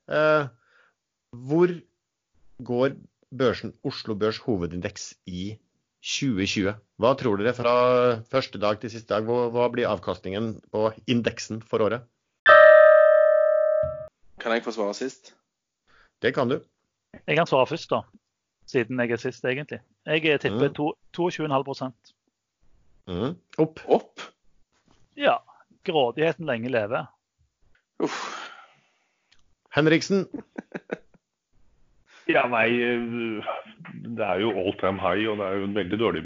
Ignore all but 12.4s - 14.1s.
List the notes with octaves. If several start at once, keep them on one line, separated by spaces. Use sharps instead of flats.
D5 D#5 E6 G6 A6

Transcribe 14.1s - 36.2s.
Kan jeg få svare sist? Det kan du. Jeg kan svare først, da. Siden jeg er sist, egentlig. Jeg tipper mm. 22,5 mm. Opp. Opp? Ja. Grådigheten lenge lever. Uff. Henriksen? ja, nei Det er jo all time high, og det er jo en veldig dårlig